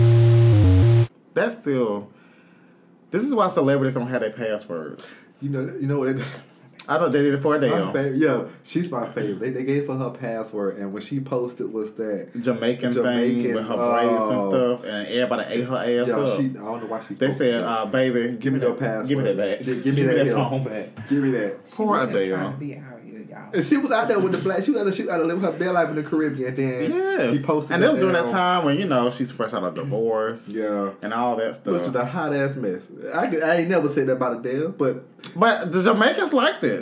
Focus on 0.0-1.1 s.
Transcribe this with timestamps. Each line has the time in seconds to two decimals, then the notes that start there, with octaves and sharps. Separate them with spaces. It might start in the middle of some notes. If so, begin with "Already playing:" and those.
Already playing: A#2
0.53 G#2
0.63 F#2
0.82 A#2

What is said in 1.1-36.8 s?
That's still. This is why celebrities don't have their passwords. You know, you know what? It, I don't. They did it for a my damn. yeah, she's my favorite. They, they gave her her password, and when she posted was that Jamaican, thing with her braids and oh. stuff, and everybody ate her ass yeah, up. she. I don't know why she. they said, uh, "Baby, Give me your password. Give me that back. Yeah, give me that that phone back." Give me that. Poor Just trying to Adele. And she was out there with the black. She was out there, she was out there living her best life in the Caribbean. Then Yes. she posted. and that was during that time when you know she's fresh out of divorce. Yeah. and all that stuff. Which is a hot ass mess. I, I ain't never said that about Adele, but But the Jamaicans liked it.